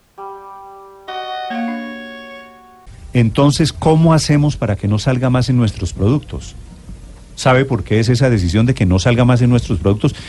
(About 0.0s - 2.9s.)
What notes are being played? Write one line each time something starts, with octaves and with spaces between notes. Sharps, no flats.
G3
F#4 D#5
A#3 C#5 F5
D4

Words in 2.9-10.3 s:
Entonces, ¿cómo hacemos para que no salga más en nuestros productos? ¿Sabe por qué es esa decisión de que no salga más en nuestros productos?